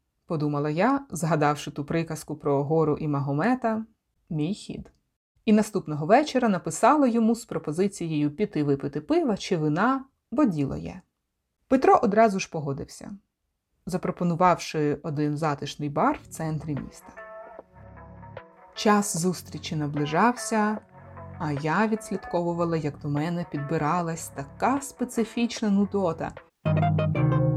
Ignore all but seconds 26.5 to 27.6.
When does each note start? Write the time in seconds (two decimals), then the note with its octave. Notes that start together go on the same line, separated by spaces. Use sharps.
26.65 G2 D#3 D#5
26.77 D#5
26.82 F5
26.99 D#5
27.15 D2 C3 D#3 D5
27.32 C5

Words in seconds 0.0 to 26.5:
подумала я, згадавши ту приказку про гору і Магомета, мій хід. І наступного вечора написала йому з пропозицією піти випити пива чи вина, бо діло є. Петро одразу ж погодився, запропонувавши один затишний бар в центрі міста. Час зустрічі наближався, а я відслідковувала, як до мене підбиралась така специфічна нудота,